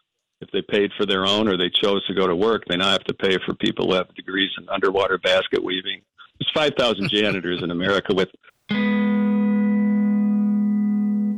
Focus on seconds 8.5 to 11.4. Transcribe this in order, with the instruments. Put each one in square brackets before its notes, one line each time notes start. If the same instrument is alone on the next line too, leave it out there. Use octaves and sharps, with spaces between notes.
[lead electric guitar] G#3 B3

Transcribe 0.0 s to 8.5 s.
If they paid for their own or they chose to go to work, they now have to pay for people who have degrees in underwater basket weaving. There's 5,000 janitors in America with,